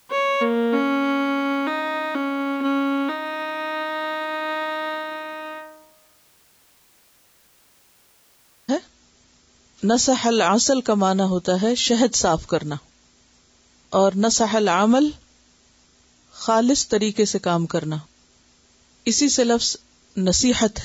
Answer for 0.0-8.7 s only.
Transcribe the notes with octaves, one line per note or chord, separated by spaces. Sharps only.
C#5
A#3
C#4
D#4
C#4
C#4
D#4